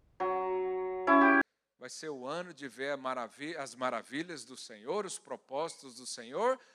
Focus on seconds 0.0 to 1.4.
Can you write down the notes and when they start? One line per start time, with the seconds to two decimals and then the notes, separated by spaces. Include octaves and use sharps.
0.20 F#3
1.07 C#4 E4
1.21 G4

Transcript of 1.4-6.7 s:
vai ser o ano de ver as maravilhas do Senhor, os propósitos do Senhor,